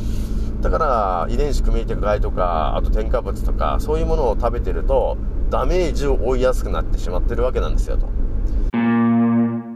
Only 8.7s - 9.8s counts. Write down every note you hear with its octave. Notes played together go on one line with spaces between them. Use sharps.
A#2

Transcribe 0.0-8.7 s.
だから、遺伝子組み換えとか、あと添加物とか、そういうものを食べてると、ダメージを負いやすくなってしまってるわけなんですよと。